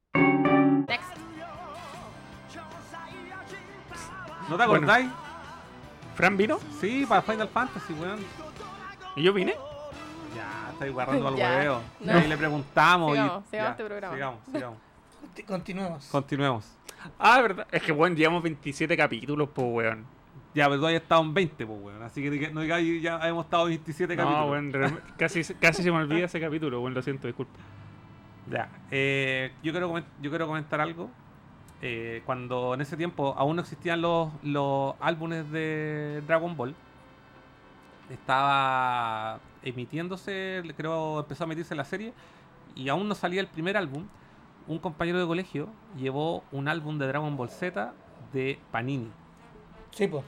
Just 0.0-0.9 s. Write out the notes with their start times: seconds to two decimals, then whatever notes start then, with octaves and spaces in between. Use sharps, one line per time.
0.15 D3 F#3 C#4 G4 C#5
0.45 D3 F#3 C#4 G4 D5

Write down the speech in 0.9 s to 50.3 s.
Next. ¿No te Bueno. acordáis? ¿Fran vino? Sí, para Final Fantasy, weón. ¿Y yo vine? Ya, estáis guardando al Ya, hueveo. no. Y ahí le preguntamos. Sigamos, y, sigamos ya, este programa. Sigamos, sigamos. Conti- Continuemos. Continuemos. Ah, verdad. Es que, bueno, llevamos 27 capítulos, pues, weón. Ya, pero tú has estado en 20, pues, weón. Así que no digáis, ya hemos estado 27 No, capítulos. weón, re- casi, casi se me olvida ese capítulo, weón, lo siento, disculpa. Ya, eh, yo, quiero yo quiero comentar algo. Eh, cuando en ese tiempo aún no existían los, los álbumes de Dragon Ball, estaba emitiéndose, creo empezó a emitirse la serie, y aún no salía el primer álbum. Un compañero de colegio llevó un álbum de Dragon Ball Z de Panini. Sí, pues.